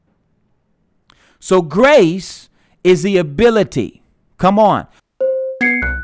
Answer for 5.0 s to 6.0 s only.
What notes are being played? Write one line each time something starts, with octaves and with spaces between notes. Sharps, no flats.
C5
B3 G#6 C7 C#7
C2 F#6